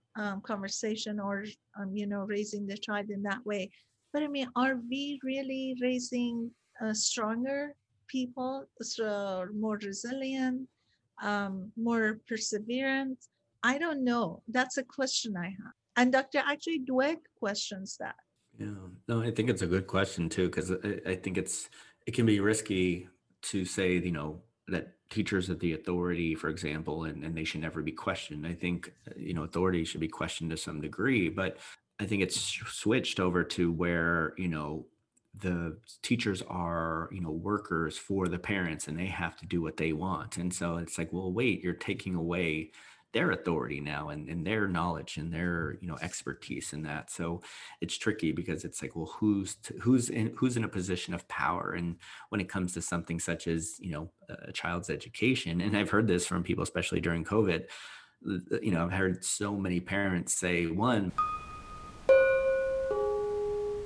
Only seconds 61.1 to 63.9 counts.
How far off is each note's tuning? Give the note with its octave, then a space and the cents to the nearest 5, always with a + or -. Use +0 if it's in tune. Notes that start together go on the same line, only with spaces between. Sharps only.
D#6 -5
C5 +30
G#4 -5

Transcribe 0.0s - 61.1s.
um, conversation or, um, you know, raising the child in that way. But I mean, are we really raising uh, stronger people, so more resilient, um, more perseverant? I don't know. That's a question I have. And Dr. Actually, Dweck questions that. Yeah, no, I think it's a good question too, because I, I think it's it can be risky to say, you know, that teachers have the authority, for example, and, and they should never be questioned. I think, you know, authority should be questioned to some degree, but I think it's switched over to where, you know, the teachers are, you know, workers for the parents and they have to do what they want. And so it's like, well, wait, you're taking away their authority now and, and their knowledge and their you know expertise in that so it's tricky because it's like well who's who's in who's in a position of power and when it comes to something such as you know a child's education and i've heard this from people especially during covid Uh, you know, I've heard so many parents say, one,